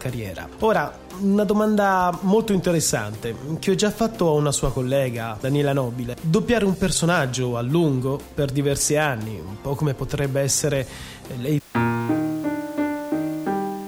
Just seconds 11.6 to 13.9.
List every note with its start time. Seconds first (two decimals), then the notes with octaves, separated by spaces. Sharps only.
11.75 A#2
12.09 D#3
12.44 D4
12.78 D4
13.12 D#3
13.46 G3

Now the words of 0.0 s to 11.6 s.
carriera. Ora una domanda molto interessante che ho già fatto a una sua collega, Daniela Nobile. Doppiare un personaggio a lungo per diversi anni, un po' come potrebbe essere lei